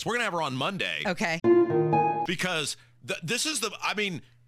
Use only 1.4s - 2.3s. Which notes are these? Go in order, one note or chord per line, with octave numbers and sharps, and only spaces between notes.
F4
D#3
G#5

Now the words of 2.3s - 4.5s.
Because th- this is the, I mean,